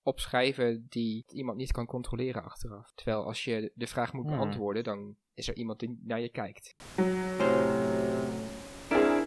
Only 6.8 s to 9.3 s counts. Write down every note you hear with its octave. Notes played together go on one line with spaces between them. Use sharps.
F#3
A2 C3 C#4 C5
C4 D4 E4 G#4 A#4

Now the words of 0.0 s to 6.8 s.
opschrijven die iemand niet kan controleren achteraf. Terwijl als je de vraag moet Hmm. beantwoorden, dan is er iemand die naar je kijkt.